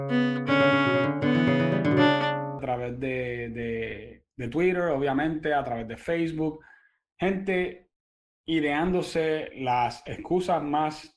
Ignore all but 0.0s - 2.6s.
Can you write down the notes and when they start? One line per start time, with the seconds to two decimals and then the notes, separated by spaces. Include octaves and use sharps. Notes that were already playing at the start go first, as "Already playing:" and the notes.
Already playing: C#3
0.10 B3
0.48 D3 C#4
0.60 C#3
0.73 C#3
0.85 B2
0.94 C#3
1.03 D3
1.22 D3 B3
1.35 E3
1.47 C#3
1.60 E3
1.72 G3
1.85 D3
1.91 B2
1.97 C#3 D4